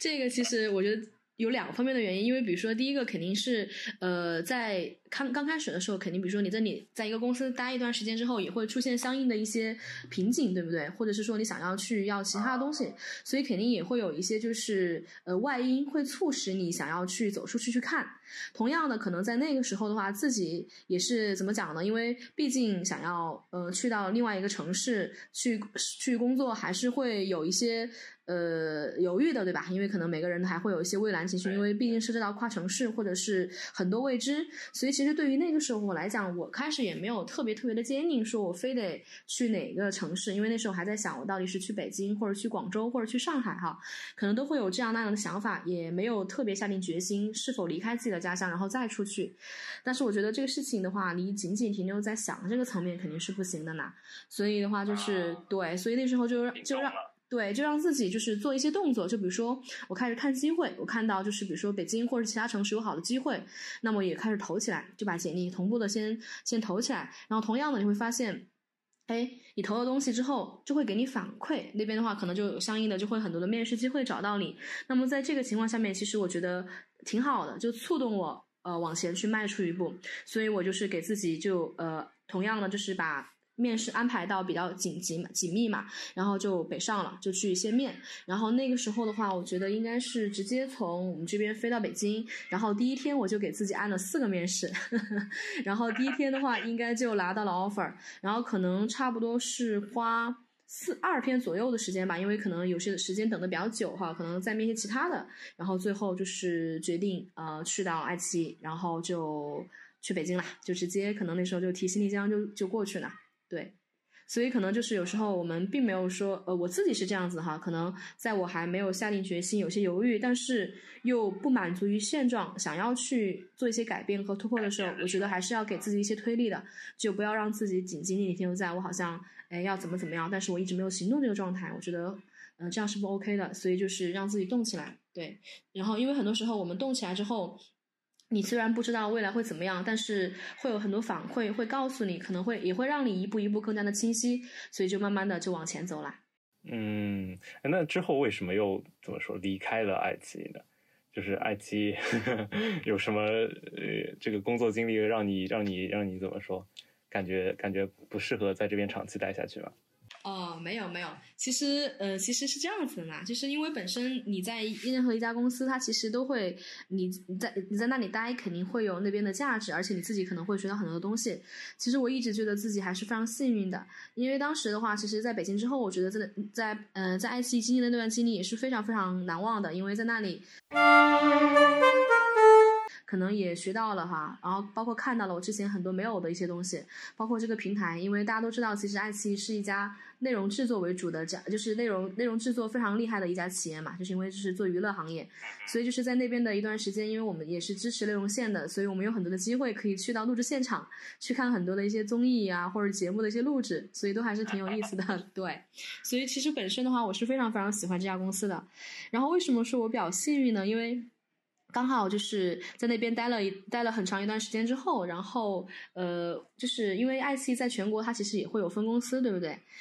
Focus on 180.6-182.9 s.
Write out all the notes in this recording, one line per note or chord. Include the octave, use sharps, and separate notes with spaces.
D4 F5
D5
C5
A#4
A4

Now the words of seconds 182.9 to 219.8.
可能也学到了哈，然后包括看到了我之前很多没有的一些东西，包括这个平台，因为大家都知道，其实爱奇艺是一家内容制作为主的，这就是内容内容。制作非常厉害的一家企业嘛，就是因为就是做娱乐行业，所以就是在那边的一段时间，因为我们也是支持内容线的，所以我们有很多的机会可以去到录制现场，去看很多的一些综艺啊或者节目的一些录制，所以都还是挺有意思的。对，所以其实本身的话，我是非常非常喜欢这家公司的。然后为什么说我比较幸运呢？因为刚好就是在那边待了一待了很长一段时间之后，然后呃，就是因为爱奇艺在全国它其实也会有分公司，对不对？